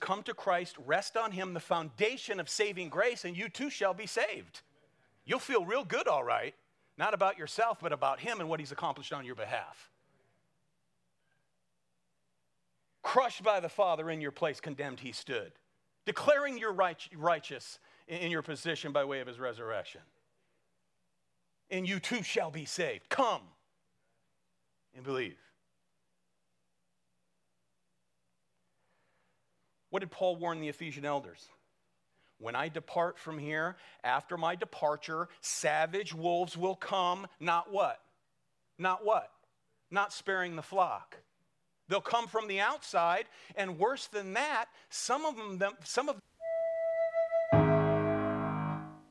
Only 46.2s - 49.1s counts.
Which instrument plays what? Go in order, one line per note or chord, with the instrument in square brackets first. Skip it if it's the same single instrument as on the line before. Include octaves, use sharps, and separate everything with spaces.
[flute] E5
[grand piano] G#1 G#2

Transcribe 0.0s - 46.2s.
come to Christ, rest on Him, the foundation of saving grace, and you too shall be saved. You'll feel real good, all right, not about yourself, but about Him and what He's accomplished on your behalf crushed by the Father in your place, condemned he stood, declaring you right, righteous in your position by way of his resurrection. And you too shall be saved. Come and believe. What did Paul warn the Ephesian elders? When I depart from here, after my departure, savage wolves will come, not what? Not what? Not sparing the flock. They'll come from the outside, and worse than that, some of them, some of